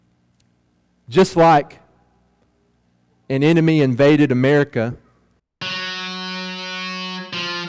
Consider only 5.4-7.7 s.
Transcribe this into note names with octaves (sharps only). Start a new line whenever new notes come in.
F#3
F3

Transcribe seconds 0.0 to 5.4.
Just like an enemy invaded America